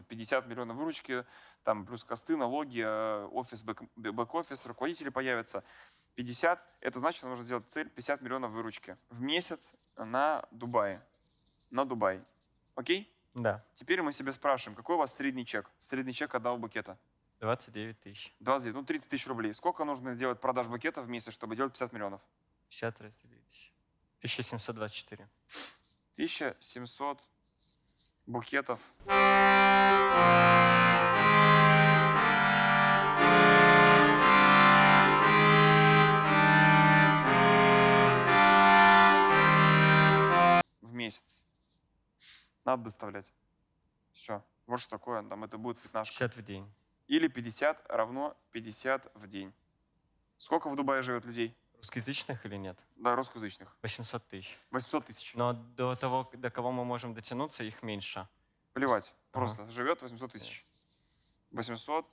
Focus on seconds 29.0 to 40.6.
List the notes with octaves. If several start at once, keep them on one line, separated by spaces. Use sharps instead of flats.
G3 C4 G4
A#2 F3 C4
D#3 G#3 C4 G4
D3 G3 A#3
D3 F3 G#3 D4 F4
D3 G3 C4 F4
D#3 G#3 C4 G4
D#3 G3 D4
C3 F3 G#3
G3 D4 F4
D#3 G3 C4 G4
F3 C4 F4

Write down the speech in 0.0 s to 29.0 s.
50 миллионов выручки, там плюс косты, налоги, э, офис, бэк- бэк-офис, руководители появятся. 50, это значит, нам нужно сделать цель 50 миллионов выручки в месяц на Дубае. На Дубай. Окей? Да, Теперь мы себе спрашиваем, какой у вас средний чек? Средний чек одного букета. 29 тысяч. 29, ну 30 тысяч рублей. Сколько нужно сделать продаж букетов в месяц, чтобы делать 50 миллионов? 50 разделить. 1724. 1700 букетов